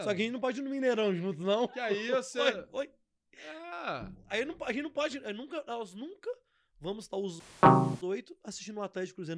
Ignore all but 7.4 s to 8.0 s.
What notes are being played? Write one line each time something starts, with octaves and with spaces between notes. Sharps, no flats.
C3 D#3 F#3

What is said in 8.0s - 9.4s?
oito assistindo o Atlético Cruzeiro